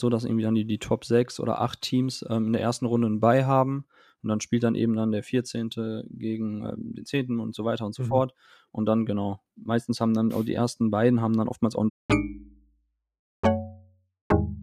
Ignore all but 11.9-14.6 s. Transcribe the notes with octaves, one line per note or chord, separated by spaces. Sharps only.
A1 G#3 D4 D#4 C#7 D7
F#2 A3 C#5 F#5
E2 G#2 D#3 G3 G#3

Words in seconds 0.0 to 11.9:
so, dass irgendwie dann die, die Top 6 oder 8 Teams ähm, in der ersten Runde einen Bye haben und dann spielt dann eben dann der 14. gegen äh, den 10. und so weiter und so mhm. fort. Und dann, genau, meistens haben dann auch die ersten beiden haben dann oftmals auch ein